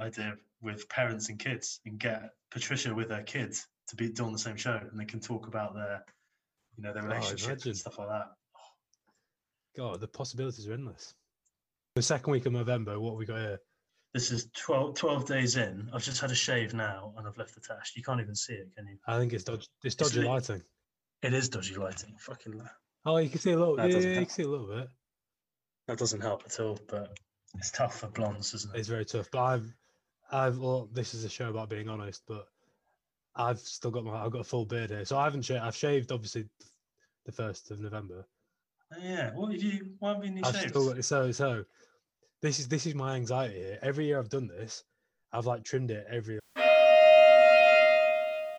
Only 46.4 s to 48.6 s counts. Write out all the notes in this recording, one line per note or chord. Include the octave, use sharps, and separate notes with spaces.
D#5 F5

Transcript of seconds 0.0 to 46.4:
idea with parents and kids, and get Patricia with her kids to be doing the same show, and they can talk about their, you know, their oh, relationships Oh, and stuff like that. God, the possibilities are endless. The second week of November, what have we got here? This is 12, 12 days in. I've just had a shave now, and I've left the tash. You can't even see it, can you? I think it's dodgy. It's dodgy Isn't lighting. It is dodgy lighting. Fucking Oh, you can see a little. That Yeah, you can see a little bit. that doesn't help at all. But it's tough for blondes, isn't it? It's very tough. But I've, I've. Well, this is a show about being honest, but I've still got my. I've got a full beard here, so I haven't shaved. I've shaved obviously the first of November. Oh, yeah. What have you? Why haven't you I've shaved? still got so so. This is this is my anxiety here. Every year I've done this, I've like trimmed it every